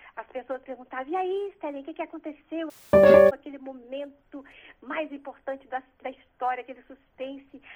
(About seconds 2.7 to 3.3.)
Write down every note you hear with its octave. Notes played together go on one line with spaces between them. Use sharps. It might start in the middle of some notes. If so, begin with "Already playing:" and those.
G3 D5
C#5
G3 D5